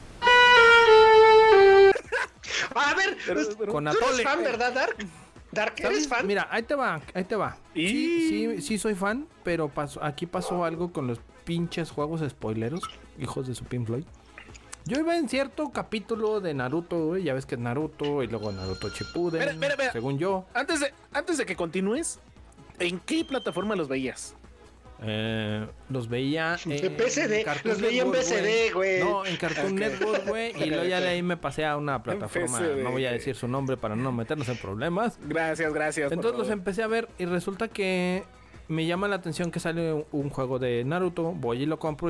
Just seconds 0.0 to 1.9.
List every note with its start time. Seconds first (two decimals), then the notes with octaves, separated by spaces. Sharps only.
0.24 B4
0.57 A#4
0.88 A4
1.52 G4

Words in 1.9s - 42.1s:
A ver, Pero- pero- Con tú eres atole. fan, ¿verdad, Dark? Dark, ¿eres ¿Sabes? fan? Mira, ahí te va, ahí te va. Y- Sí, sí, sí soy fan, pero pasó, aquí pasó algo con los pinches juegos spoileros, hijos de su Pink Floyd. Yo iba en cierto capítulo de Naruto, güey, ya ves que es Naruto y luego Naruto Shippuden, según yo. Antes de, antes de que continúes, ¿en qué plataforma los veías? Eh, los veía En PCD, los veía en PCD, güey. No, en Cartoon Network, güey, y luego ya de ahí me pasé a una plataforma, no voy a decir su nombre para no meternos en problemas. Gracias, gracias. Entonces los empecé a ver y resulta que me llama la atención que sale un, un juego de Naruto, voy y lo compro